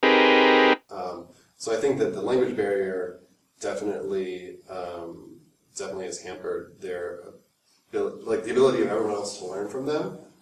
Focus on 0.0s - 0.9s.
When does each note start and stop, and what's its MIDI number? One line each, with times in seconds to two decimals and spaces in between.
0.03 0.73 60
0.03 0.73 63
0.03 0.73 67
0.03 0.73 68
0.03 0.73 70
0.03 0.73 71